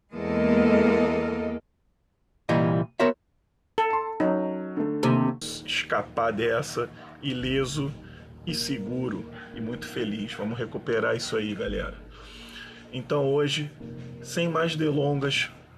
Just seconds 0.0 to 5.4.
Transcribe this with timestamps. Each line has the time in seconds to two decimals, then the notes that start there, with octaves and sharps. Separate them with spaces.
0.13 E2 G#3 A#3 A4 A#4 D#5
2.49 C2 A#2 E3 G3 D#5
3.00 B3 F#4 A#4 C5 C#5 E5
3.78 A4
3.90 A5 C6
4.20 F#3 C#4 D#4
4.77 D3 A3
5.03 D#2 C3